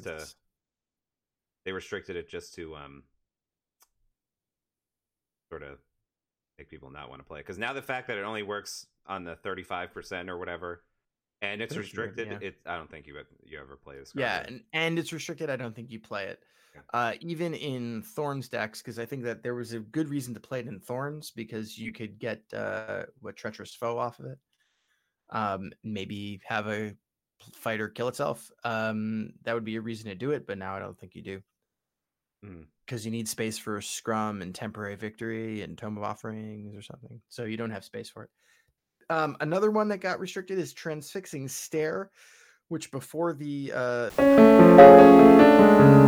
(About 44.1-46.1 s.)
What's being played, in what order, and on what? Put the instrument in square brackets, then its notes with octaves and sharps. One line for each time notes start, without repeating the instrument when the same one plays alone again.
[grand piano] C#4
A3
F3
[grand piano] G#4 [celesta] C#5 F5
[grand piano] C#4
A3
D4
G#3
C#3